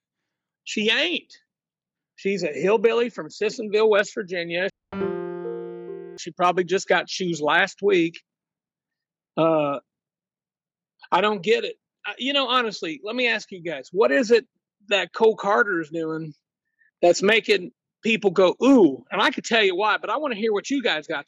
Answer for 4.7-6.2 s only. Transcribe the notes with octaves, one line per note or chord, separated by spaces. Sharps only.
G3
F3 G4
A#4
G4